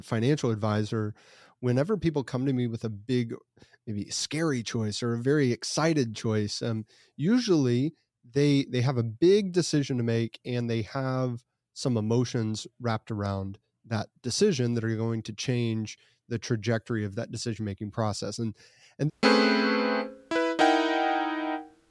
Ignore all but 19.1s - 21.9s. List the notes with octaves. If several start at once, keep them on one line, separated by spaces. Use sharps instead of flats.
A3 C4 C#4 G#4 B4 C5
E4 B4
D#4 E4 A#4 F#5 G5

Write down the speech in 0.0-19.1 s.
financial advisor, whenever people come to me with a big, maybe scary choice or a very excited choice, um, usually they they have a big decision to make and they have some emotions wrapped around that decision that are going to change the trajectory of that decision making process. And and